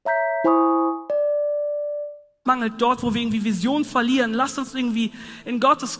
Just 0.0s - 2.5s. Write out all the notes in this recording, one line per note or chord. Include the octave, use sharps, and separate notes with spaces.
C#5 E5 A#5 G6 B6
E4 C5 G#5 B5 C#6 D#6
D5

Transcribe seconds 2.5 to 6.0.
mangelt, dort, wo wir irgendwie Vision verlieren, lasst uns irgendwie in Gottes